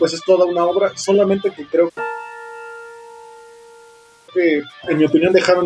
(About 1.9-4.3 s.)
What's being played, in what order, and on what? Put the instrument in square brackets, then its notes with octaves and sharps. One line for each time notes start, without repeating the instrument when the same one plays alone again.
[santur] A#4 A5